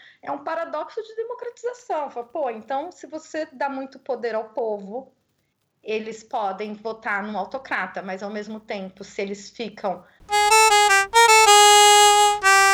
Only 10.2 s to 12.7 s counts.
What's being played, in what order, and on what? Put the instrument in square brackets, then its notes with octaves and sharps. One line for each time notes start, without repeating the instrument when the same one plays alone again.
[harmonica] G#4
A4
G#4
G4
A#4
A4
G#4
G4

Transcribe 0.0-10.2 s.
é um paradoxo de democratização. Fala, pô, então, se você dá muito poder ao povo, eles podem votar num autocrata, mas ao mesmo tempo, se eles ficam